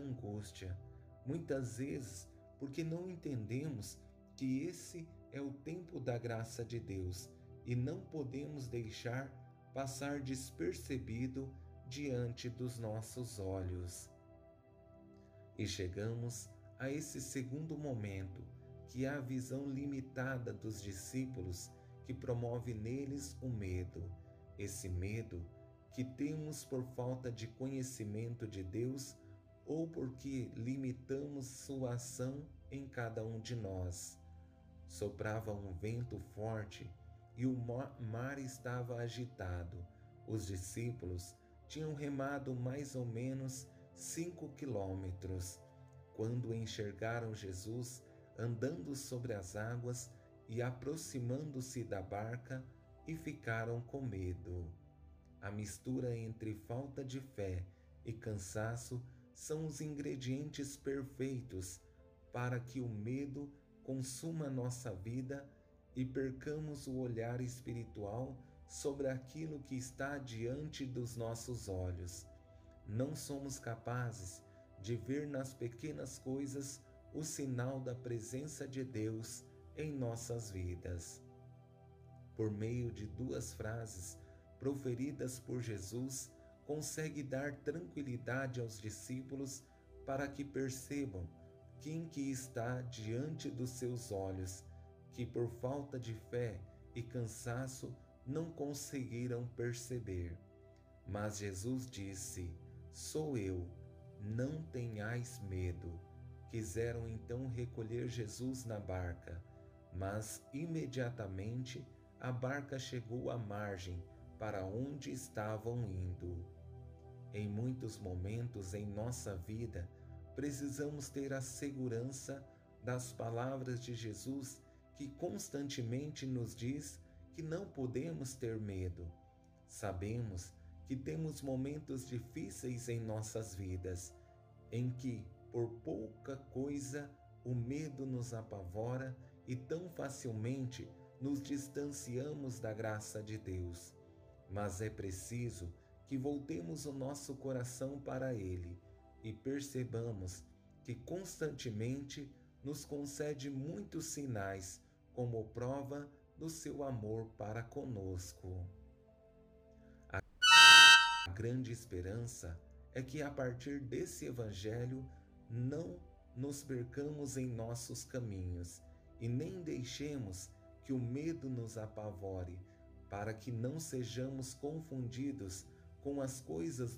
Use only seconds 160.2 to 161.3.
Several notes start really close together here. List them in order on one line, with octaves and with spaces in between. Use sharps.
F#6 E6 A#5 G6